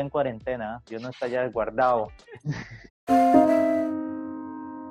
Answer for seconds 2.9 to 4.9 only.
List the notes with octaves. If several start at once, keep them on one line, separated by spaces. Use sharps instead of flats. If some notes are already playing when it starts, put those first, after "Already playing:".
C4 F5
D#4
E5